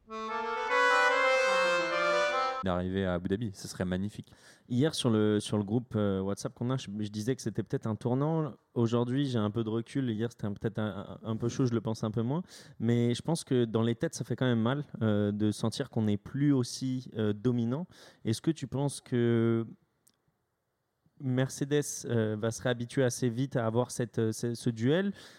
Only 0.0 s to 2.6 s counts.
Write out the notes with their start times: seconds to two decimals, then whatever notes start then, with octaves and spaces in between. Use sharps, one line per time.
0.08 A3
0.29 A#3 A4
0.42 A#3
0.56 B3
0.70 C#4 B4
0.90 C4 D4
1.10 C#4 C5
1.24 C4
1.37 B3
1.47 G3
1.51 F#3
1.64 F3
1.78 E3
1.91 F3 D5
2.12 B3
2.32 C4